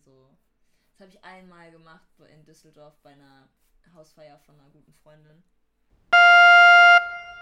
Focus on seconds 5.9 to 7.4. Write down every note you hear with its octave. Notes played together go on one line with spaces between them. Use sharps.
F5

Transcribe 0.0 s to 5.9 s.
So. Das habe ich einmal gemacht in Düsseldorf bei einer Hausfeier von einer guten Freundin.